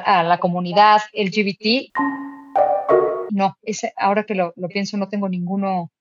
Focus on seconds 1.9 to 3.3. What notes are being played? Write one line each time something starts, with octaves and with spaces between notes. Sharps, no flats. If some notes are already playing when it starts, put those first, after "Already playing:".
C#4 A5 C6 A#6
D5 D#5 F#5 G5
F#4 A4 A#4 D#5 E5 C#6